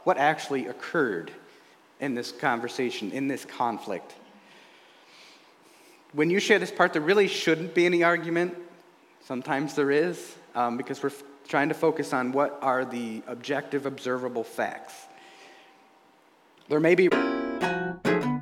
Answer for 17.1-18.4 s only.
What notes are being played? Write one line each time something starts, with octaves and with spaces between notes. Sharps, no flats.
B3 C#4 E4 F4 G4 A#4
C2 F3 F#4 G#5 A#5
C3 F3 F#3 A3 D#4 G#4
D3 B3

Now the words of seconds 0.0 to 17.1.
what actually occurred in this conversation, in this conflict. When you share this part, there really shouldn't be any argument. Sometimes there is, um, because we're f- trying to focus on what are the objective, observable facts. There may be